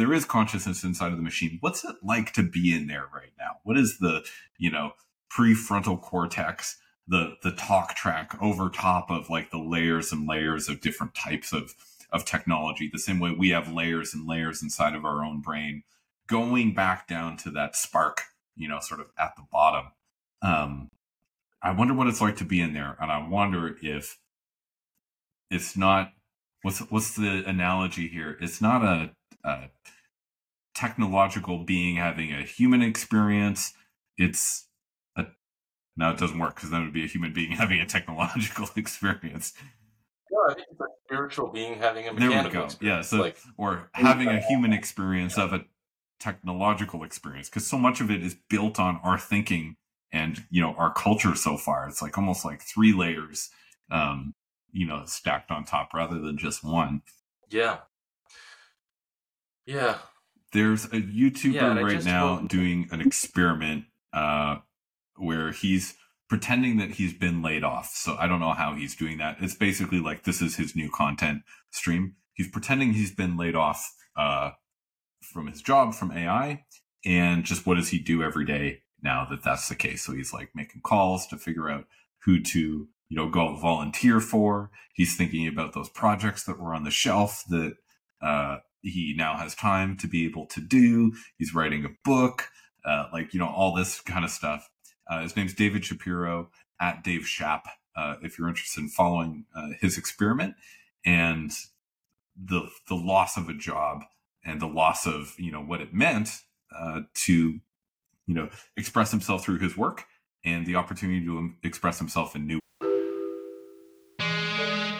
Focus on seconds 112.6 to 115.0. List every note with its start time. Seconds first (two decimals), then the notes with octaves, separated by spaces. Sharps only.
112.81 E4 G4 B4
114.20 E3 G#3
114.58 A4 D5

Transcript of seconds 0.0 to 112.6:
there is consciousness inside of the machine what's it like to be in there right now? What is the you know prefrontal cortex the the talk track over top of like the layers and layers of different types of of technology? The same way we have layers and layers inside of our own brain going back down to that spark you know sort of at the bottom. Um i wonder what it's like to be in there and i wonder if it's not what's what's the analogy here? It's not a, a technological being having a human experience it's a now it doesn't work because then it would be a human being having a technological experience. No, I think it's a spiritual being having a mechanical there we go. Experience. Yeah, so like, or having a human experience of a technological experience because so much of it is built on our thinking and you know our culture so far. It's like almost like three layers, um, you know, stacked on top rather than just one. Yeah. Yeah. There's a YouTuber yeah, right now doing an experiment uh, where he's pretending that he's been laid off. So I don't know how he's doing that. It's basically like this is his new content stream. He's pretending he's been laid off uh, from his job from AI, and just what does he do every day now that that's the case? So he's like making calls to figure out who to you know go volunteer for. He's thinking about those projects that were on the shelf that uh, he now has time to be able to do. He's writing a book, uh, like you know all this kind of stuff uh, his name's David Shapiro at Dave Shap. Uh, if you're interested in following uh, his experiment and the the loss of a job and the loss of you know what it meant uh, to you know express himself through his work and the opportunity to express himself in new